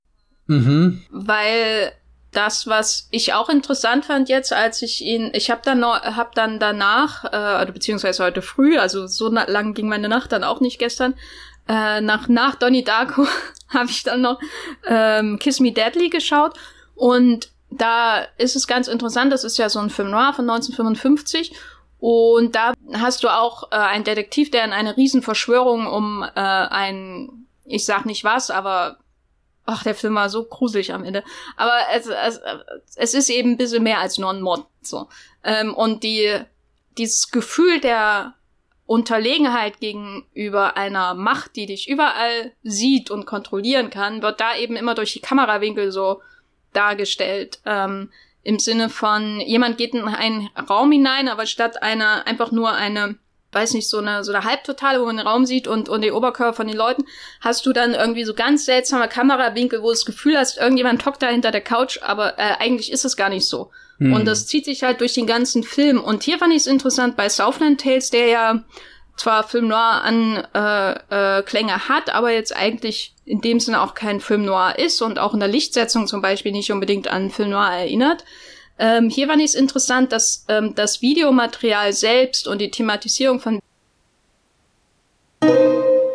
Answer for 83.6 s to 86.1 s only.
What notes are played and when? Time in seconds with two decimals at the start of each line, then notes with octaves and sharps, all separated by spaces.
85.42 D#4
85.48 B4
85.54 C5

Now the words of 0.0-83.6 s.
Mhm. Weil das, was ich auch interessant fand jetzt, als ich ihn, ich habe dann noch, hab dann danach, äh, oder beziehungsweise heute früh, also so lang ging meine Nacht dann auch nicht gestern, äh, nach, nach Donnie Darko habe ich dann noch ähm, Kiss Me Deadly geschaut und da ist es ganz interessant, das ist ja so ein Film noir von 1955 und da hast du auch äh, einen Detektiv, der in eine Riesenverschwörung um äh, ein, ich sag nicht was, aber ach, der Film war so gruselig am Ende. Aber es, es, es ist eben ein bisschen mehr als nur ein Mod. So. Ähm, und die, dieses Gefühl der Unterlegenheit gegenüber einer Macht, die dich überall sieht und kontrollieren kann, wird da eben immer durch die Kamerawinkel so dargestellt. Ähm, Im Sinne von, jemand geht in einen Raum hinein, aber statt einer einfach nur eine weiß nicht, so eine, so eine Halbtotale, wo man den Raum sieht und, und den Oberkörper von den Leuten, hast du dann irgendwie so ganz seltsame Kamerawinkel, wo du das Gefühl hast, irgendjemand hockt da hinter der Couch, aber äh, eigentlich ist es gar nicht so. Hm. Und das zieht sich halt durch den ganzen Film. Und hier fand ich es interessant bei Southland Tales, der ja zwar Film Noir an äh, äh, Klänge hat, aber jetzt eigentlich in dem Sinne auch kein Film Noir ist und auch in der Lichtsetzung zum Beispiel nicht unbedingt an Film Noir erinnert. Ähm, hier fand ich es interessant, dass ähm, das Videomaterial selbst und die Thematisierung von